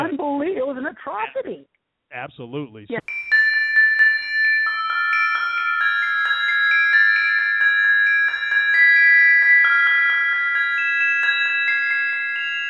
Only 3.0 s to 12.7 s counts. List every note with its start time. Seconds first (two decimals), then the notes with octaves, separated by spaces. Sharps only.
3.08 D7
3.32 A6
3.54 A6
3.76 A6
3.99 A6
4.22 D7
4.45 D7
4.66 E6
4.90 F6
5.13 D7
5.35 F6
5.58 D7
5.81 G#6
6.02 C7
6.25 G#6
6.48 C7
6.71 D7
6.93 A6
7.16 D7
7.39 A6
7.61 G#6
7.84 G#6
8.07 D7
8.28 G#6
8.52 G#6
8.74 B6
8.96 D7
9.19 D7
9.42 B6
9.64 F6
9.87 F6
10.10 F6
10.33 G#6
10.55 G#6
10.78 E7
11.01 E7
11.23 G#6
11.46 G#6
11.68 C7
11.91 C7
12.13 C7
12.36 F7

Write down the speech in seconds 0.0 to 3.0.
unbelievable. It was an atrocity. Absolutely. Yes.